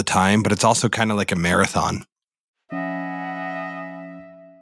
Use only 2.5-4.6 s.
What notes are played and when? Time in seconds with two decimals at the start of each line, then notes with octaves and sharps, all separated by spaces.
2.72 F3 C#4 D#5 E5 F#5 G#5 B5